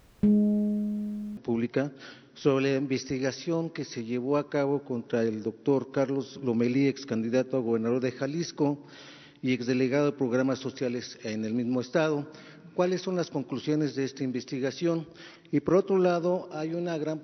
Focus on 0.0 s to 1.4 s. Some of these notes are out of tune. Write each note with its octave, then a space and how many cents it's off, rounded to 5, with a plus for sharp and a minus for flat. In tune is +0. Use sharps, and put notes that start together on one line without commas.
G#3 +10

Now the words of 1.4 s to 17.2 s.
Pública sobre la investigación que se llevó a cabo contra el doctor Carlos Lomelí, ex candidato a gobernador de Jalisco y exdelegado de programas sociales en el mismo estado. ¿Cuáles son las conclusiones de esta investigación? Y por otro lado, hay una gran